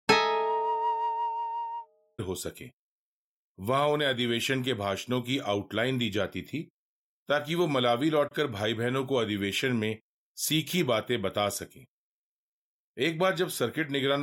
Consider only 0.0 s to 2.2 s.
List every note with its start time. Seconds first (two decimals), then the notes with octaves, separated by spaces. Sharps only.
0.09 A4 D#5 E5 G#5 A#5